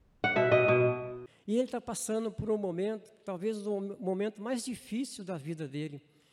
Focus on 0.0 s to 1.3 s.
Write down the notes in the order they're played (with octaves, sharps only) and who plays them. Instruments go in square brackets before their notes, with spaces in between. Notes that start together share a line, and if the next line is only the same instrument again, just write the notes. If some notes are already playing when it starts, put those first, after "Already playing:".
[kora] F#5
B2 E5
B2 D#5
B2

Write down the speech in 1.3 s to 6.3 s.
E ele está passando por um momento, talvez o momento mais difícil da vida dele